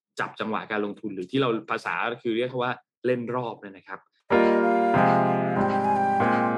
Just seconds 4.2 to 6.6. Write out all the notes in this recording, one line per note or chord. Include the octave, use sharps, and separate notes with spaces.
G3 A#3 F4 A#4 D#5
F5
C3 F3 G#3
G#2 G3 C4 G5
G5
G#5
G5
A#2 G#3 C4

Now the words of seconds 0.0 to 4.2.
จับจังหวะการลงทุนหรือที่เราภาษาคือเรียกว่าเล่นรอบเลยนะครับ